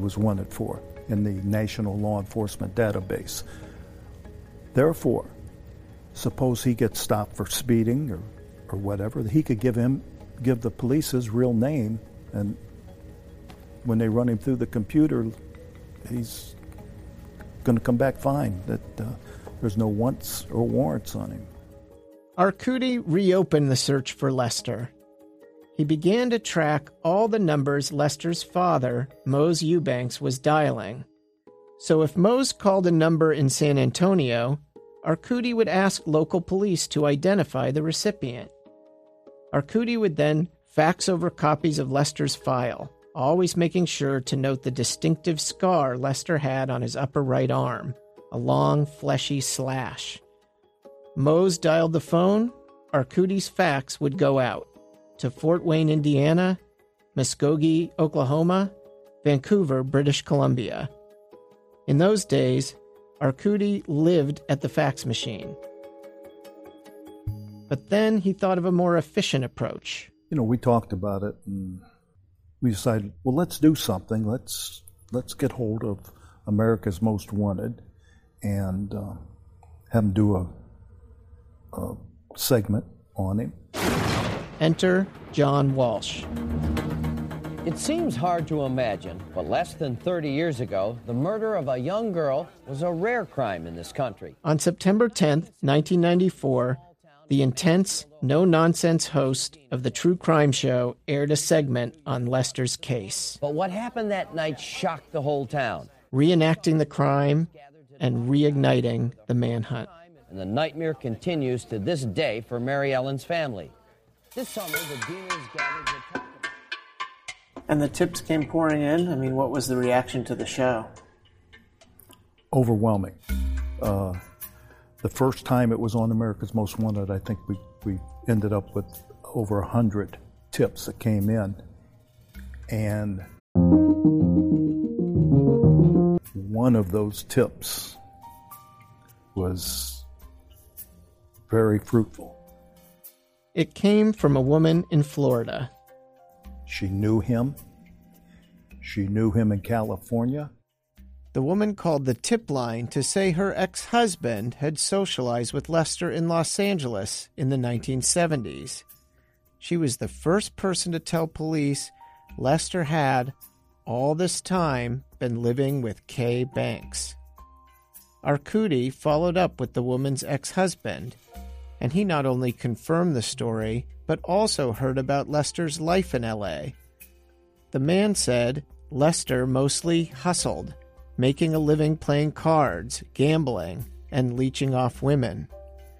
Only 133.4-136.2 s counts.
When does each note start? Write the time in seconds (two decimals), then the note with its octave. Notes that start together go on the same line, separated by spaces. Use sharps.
133.55 F2
133.72 D#4
133.88 D#4
134.04 D#3
134.20 F2
134.36 D#4
134.51 D#3
134.67 D#4
134.83 A#3
134.99 F3
135.15 D#2
135.32 C#3
135.47 A#3
135.63 D#2
135.79 F3
135.95 F3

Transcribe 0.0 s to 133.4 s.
was wanted for in the National Law Enforcement Database. Therefore, suppose he gets stopped for speeding or, or whatever, he could give him give the police his real name and when they run him through the computer, he's going to come back fine. That uh, there's no wants or warrants on him. Arcudi reopened the search for Lester. He began to track all the numbers Lester's father, Mose Eubanks, was dialing. So if Mose called a number in San Antonio, Arcudi would ask local police to identify the recipient. Arcudi would then fax over copies of Lester's file always making sure to note the distinctive scar Lester had on his upper right arm a long, fleshy slash. Mose dialed the phone, Arcudi's fax would go out to Fort Wayne, Indiana, Muskogee, Oklahoma, Vancouver, British Columbia. In those days, Arcudi lived at the fax machine. But then he thought of a more efficient approach. You know, we talked about it and we decided, well, let's do something. Let's let's get hold of America's Most Wanted and uh, have him do a, a segment on him. Enter John Walsh. It seems hard to imagine, but less than 30 years ago, the murder of a young girl was a rare crime in this country. On September 10th, 1994, the intense, no nonsense host of the True Crime Show aired a segment on Lester's case. But what happened that night shocked the whole town. Reenacting the crime and reigniting the manhunt. And the nightmare continues to this day for Mary Ellen's family. This summer, the Deeners gathered to talk. And the tips came pouring in. I mean, what was the reaction to the show? Overwhelming. Uh, the first time it was on America's Most Wanted, I think we, we ended up with over 100 tips that came in. And